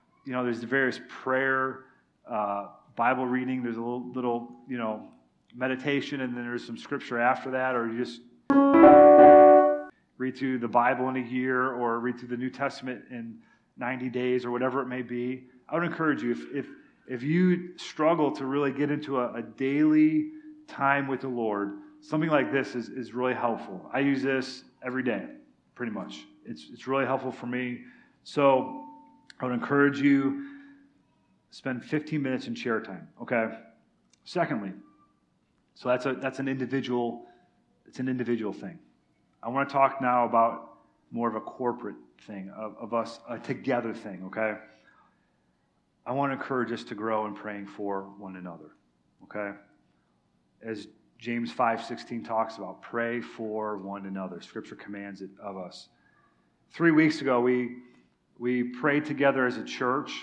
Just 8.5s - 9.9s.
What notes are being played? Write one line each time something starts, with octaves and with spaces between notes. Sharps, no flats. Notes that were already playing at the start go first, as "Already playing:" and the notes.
Already playing: C#4
E4
D4 F#4
D4 F#4